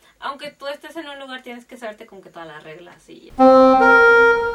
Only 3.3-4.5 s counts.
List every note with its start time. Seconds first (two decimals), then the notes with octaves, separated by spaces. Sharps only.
3.39 C4
3.81 A#4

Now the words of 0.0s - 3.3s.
aunque tú estés en un lugar, tienes que saberte como que todas las reglas y